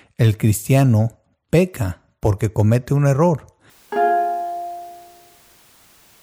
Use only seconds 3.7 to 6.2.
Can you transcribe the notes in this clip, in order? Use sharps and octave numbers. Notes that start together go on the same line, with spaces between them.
F4 G#4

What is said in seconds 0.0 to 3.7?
el cristiano peca porque comete un error,